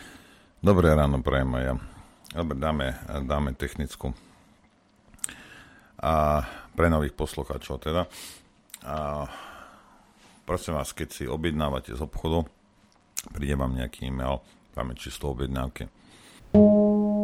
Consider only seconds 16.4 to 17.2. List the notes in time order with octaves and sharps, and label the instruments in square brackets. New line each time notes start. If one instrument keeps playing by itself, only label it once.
[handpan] G#3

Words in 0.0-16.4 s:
Dobré ráno, prajem aj ja. Dobre, dáme, dáme technickú. A pre nových poslucháčov teda. A prosím vás, keď si objednávate z obchodu, príde vám nejaký e-mail, tam je číslo objednávky.